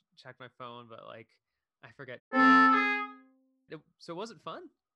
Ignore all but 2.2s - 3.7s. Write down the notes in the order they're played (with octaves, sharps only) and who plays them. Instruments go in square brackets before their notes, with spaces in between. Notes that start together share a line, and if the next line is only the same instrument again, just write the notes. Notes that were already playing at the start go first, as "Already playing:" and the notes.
[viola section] C4 [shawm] A4
[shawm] A4
G#4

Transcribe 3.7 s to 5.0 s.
So it, so was it fun?